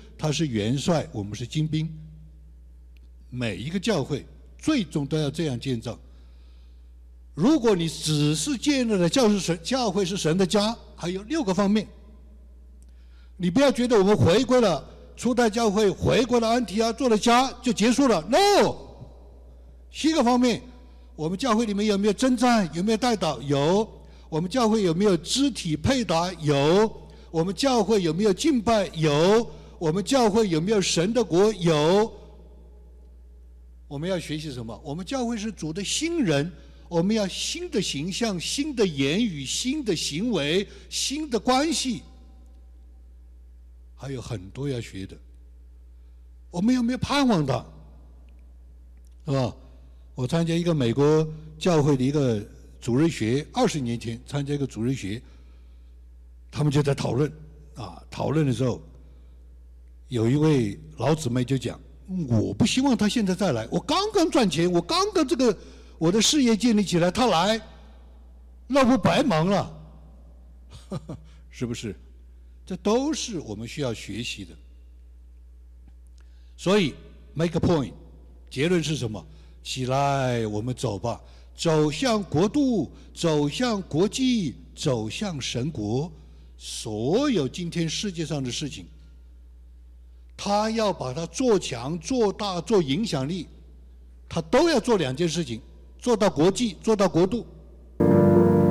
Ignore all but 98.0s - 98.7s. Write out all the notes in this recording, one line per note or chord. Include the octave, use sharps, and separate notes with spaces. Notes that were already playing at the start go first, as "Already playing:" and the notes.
Already playing: G2 D3 F3 A#3
G2
D3 F3 A#3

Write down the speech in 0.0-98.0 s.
他是元帅，我们是精兵。每一个教会最终都要这样建造。如果你只是建立了教是神，教会是神的家，还有六个方面，你不要觉得我们回归了。初代教会回归了安提阿做了家就结束了？No，七个方面，我们教会里面有没有征战？有没有带导？有。我们教会有没有肢体配搭？有。我们教会有没有敬拜？有。我们教会有没有神的国？有。我们要学习什么？我们教会是主的新人，我们要新的形象、新的言语、新的行为、新的关系。还有很多要学的，我们有没有盼望的？是吧？我参加一个美国教会的一个主日学，二十年前参加一个主日学，他们就在讨论啊，讨论的时候，有一位老姊妹就讲：“我不希望他现在再来，我刚刚赚钱，我刚刚这个我的事业建立起来，他来，那不白忙了？是不是？”这都是我们需要学习的，所以 make a point，结论是什么？起来，我们走吧，走向国度，走向国际，走向神国。所有今天世界上的事情，他要把它做强、做大、做影响力，他都要做两件事情：做到国际，做到国度。